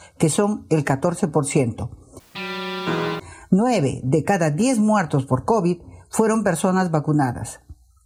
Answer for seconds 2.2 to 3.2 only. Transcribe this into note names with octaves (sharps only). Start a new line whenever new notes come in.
F#3 G3
B1 A#2 E3 G#3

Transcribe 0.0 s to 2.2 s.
que son el 14%.